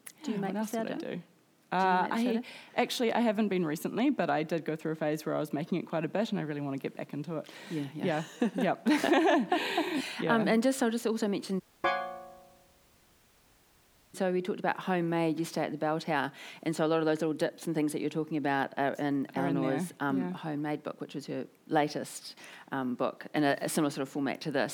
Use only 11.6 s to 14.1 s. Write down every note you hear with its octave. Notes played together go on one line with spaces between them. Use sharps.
F4 C#5 F#5 G#5 C6 D6